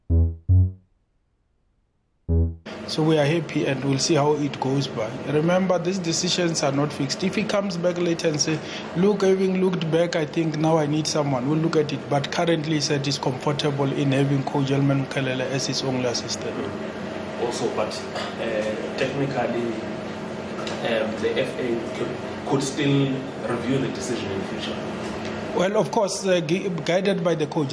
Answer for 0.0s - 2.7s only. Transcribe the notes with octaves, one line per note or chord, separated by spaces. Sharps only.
E2
F#2
E2